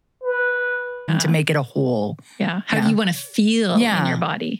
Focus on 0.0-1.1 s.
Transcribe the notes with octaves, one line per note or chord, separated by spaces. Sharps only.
B4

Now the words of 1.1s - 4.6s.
and to make it a whole? Yeah. How Yeah. do you want to feel Yeah, in your body?